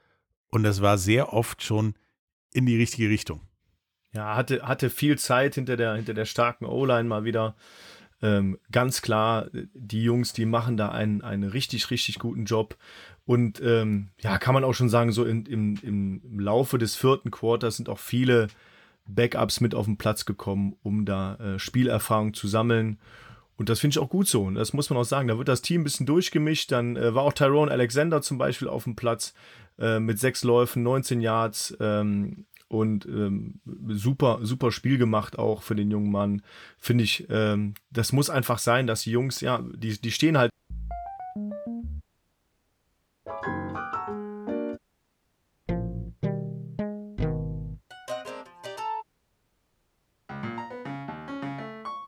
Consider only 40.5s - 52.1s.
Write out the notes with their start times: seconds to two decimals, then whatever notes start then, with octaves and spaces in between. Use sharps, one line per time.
40.70 A1
40.91 F5
41.06 G5
41.20 F#5
41.36 G#3
41.51 D5
41.67 A#3
41.84 D2
43.26 C#5 E5 G#5 B5 D6
43.43 F#1 D#3 G5 B5 C6 G#6
43.75 G5 D6 D#6 F6 F#6
43.93 F#5 A5 A#5 C#6 E6
44.07 G#3
44.47 A#3 D4 F#4 A#4 D5
45.69 A1 A#2 F3
46.23 B2 D#3 G3
46.79 G#3
47.18 G#1 B2 D#3
47.91 F#5
48.08 C4 D#5 F#5
48.25 G#3 A#3 C4 D4
48.46 F3
48.64 D#4 G4 D5
48.77 A4 A5 A#5
50.29 C#2
50.43 A#2
50.58 A#5
50.70 B3
50.85 C#3
51.08 D#2
51.28 C#4
51.42 C#3
51.58 A3
51.85 C#6